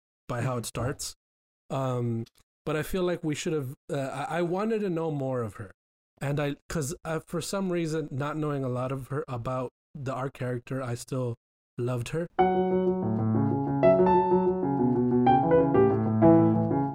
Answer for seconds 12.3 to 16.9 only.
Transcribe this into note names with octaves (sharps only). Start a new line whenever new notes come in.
F#3 F#5
F#3
F#3
F#3
A2
A2
C#3
C#3
C#3
F#3 E5
F#3
A5
F#3
F#3
F#3
C#3
B2
B2
B2
C#3 G5
E3
B4
C#3
A2 G4
A2
A2
E3 E4
A2
E3
C#3